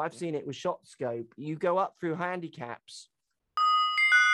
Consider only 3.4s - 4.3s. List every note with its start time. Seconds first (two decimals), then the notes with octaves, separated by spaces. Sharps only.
3.57 D#6
3.98 C7
4.12 F#6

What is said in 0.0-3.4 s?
I've seen it with ShotScope. You go up through handicaps,